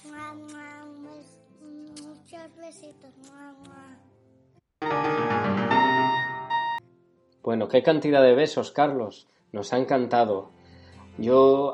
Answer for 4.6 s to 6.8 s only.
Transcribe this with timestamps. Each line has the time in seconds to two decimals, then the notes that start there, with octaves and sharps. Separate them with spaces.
4.82 D#3
4.86 A#5
4.90 D3 G#5
5.04 D#3
5.17 A#2
5.30 G#2
5.44 G2
5.57 A#2
5.71 C3 A#5
5.84 C3
5.97 C3
6.50 A#5